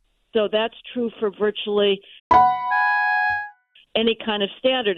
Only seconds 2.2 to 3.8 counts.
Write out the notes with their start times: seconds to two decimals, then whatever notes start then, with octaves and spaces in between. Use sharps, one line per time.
2.31 F#5 B5
2.71 G#5